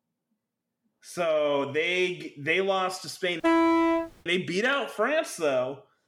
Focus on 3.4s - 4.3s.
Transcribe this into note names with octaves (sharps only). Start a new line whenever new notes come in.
E4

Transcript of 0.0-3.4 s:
So they they lost to Spain.